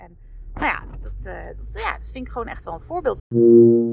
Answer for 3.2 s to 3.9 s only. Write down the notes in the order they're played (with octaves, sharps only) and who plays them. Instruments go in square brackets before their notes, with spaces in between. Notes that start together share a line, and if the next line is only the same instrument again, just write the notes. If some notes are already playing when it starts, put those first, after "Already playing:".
[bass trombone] A#2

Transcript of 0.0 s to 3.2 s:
En nou ja dat, uh, dat, ja, dat vind ik gewoon echt wel een voorbeeld.